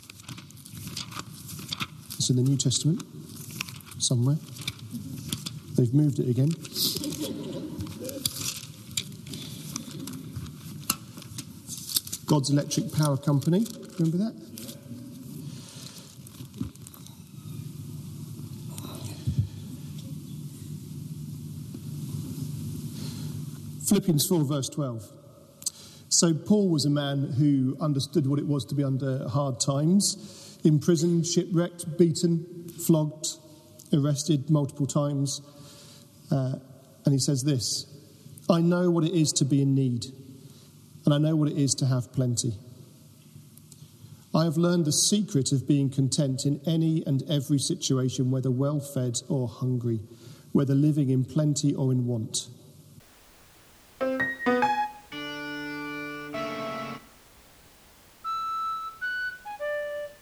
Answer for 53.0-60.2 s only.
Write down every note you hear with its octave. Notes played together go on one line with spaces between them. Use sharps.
C4
A#6
B3
G#5
D3 D4
C#3 A3 A#3 E5
E6
F#6
G#5
D5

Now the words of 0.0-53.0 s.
It's in the New Testament somewhere. They've moved it again. God's Electric Power Company. Remember that? Philippians 4, verse 12. So, Paul was a man who understood what it was to be under hard times, imprisoned, shipwrecked, beaten, flogged, arrested multiple times. Uh, and he says this I know what it is to be in need, and I know what it is to have plenty. I have learned the secret of being content in any and every situation, whether well fed or hungry, whether living in plenty or in want.